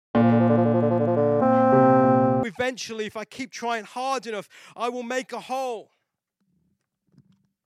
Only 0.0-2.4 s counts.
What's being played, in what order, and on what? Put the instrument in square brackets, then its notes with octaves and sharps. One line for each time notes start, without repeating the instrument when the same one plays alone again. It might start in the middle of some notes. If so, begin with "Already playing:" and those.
[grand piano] A#2 [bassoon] D3
[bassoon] F3
D3
F3
D3
F3
D3
F3
D3
F3
D3
F3
D3
[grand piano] A#2 [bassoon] C4
[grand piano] C3
A#2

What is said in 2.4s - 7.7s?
eventually if i keep trying hard enough i will make a hole.